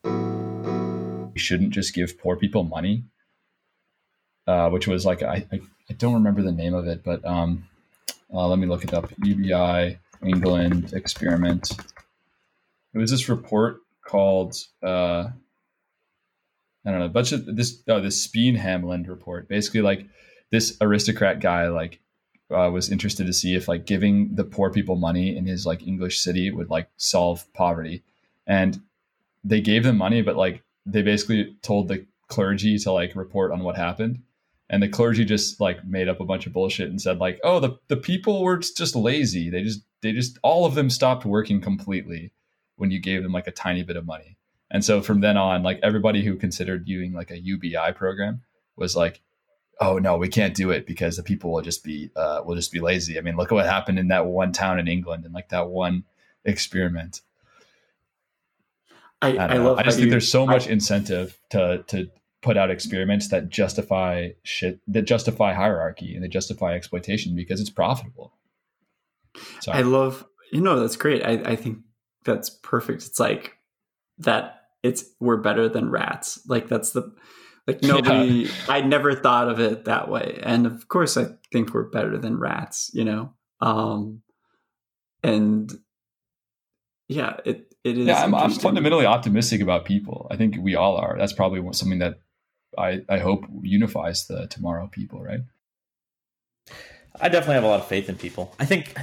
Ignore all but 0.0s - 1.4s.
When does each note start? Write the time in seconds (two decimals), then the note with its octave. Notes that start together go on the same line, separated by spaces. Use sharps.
0.05 A1 A2 F#3 B3
0.64 A1 A2 F#3 B3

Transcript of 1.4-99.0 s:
shouldn't just give poor people money. Uh, which was like I, I I don't remember the name of it, but um, uh, let me look it up. UBI England experiment. It was this report called uh, I don't know, a bunch of this oh, this Speenhamland report. Basically, like this aristocrat guy like uh, was interested to see if like giving the poor people money in his like English city would like solve poverty, and they gave them money, but like they basically told the clergy to like report on what happened. And the clergy just like made up a bunch of bullshit and said like, oh, the, the people were just lazy. They just they just all of them stopped working completely when you gave them like a tiny bit of money. And so from then on, like everybody who considered doing like a UBI program was like, oh no, we can't do it because the people will just be uh, will just be lazy. I mean, look at what happened in that one town in England and like that one experiment. I, I, I love. I just think you- there's so I- much incentive to to put out experiments that justify shit that justify hierarchy and that justify exploitation because it's profitable. So I love, you know, that's great. I, I think that's perfect. It's like that it's, we're better than rats. Like that's the, like nobody, I never thought of it that way. And of course, I think we're better than rats, you know? Um, and yeah, it, it is. yeah, I'm, I'm fundamentally optimistic about people. I think we all are. That's probably something that I, I hope unifies the tomorrow people, right? I definitely have a lot of faith in people. I think I